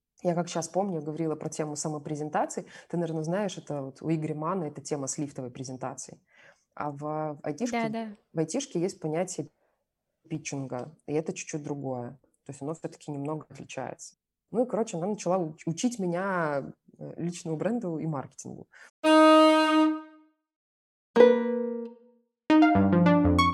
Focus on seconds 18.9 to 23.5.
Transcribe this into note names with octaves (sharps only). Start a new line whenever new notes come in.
D#4
A#3 B4
D#4
F5
G2
F3
D4
F2
C#6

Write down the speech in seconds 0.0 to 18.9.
Я как сейчас помню, говорила про тему самопрезентации. Ты, наверное, знаешь, это вот у Игоря Мана это тема с лифтовой презентацией. А в айтишке, да, да. в айтишке есть понятие питчинга, и это чуть-чуть другое. То есть оно все-таки немного отличается. Ну и, короче, она начала учить меня э, личному бренду и маркетингу.